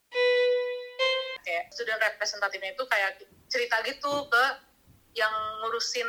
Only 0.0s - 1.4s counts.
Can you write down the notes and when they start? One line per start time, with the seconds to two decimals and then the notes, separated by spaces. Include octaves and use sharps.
0.13 B4
0.99 C5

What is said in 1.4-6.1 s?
kayak student representatifnya itu kayak cerita gitu ke yang ngurusin